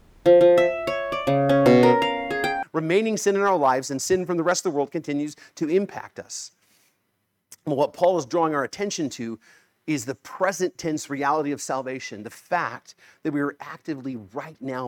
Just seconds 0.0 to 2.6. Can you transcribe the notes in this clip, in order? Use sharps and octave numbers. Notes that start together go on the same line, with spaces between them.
F3
F3
E5
C#5
D5
C#3
C#4
B2
A#4
F5
G#4
G5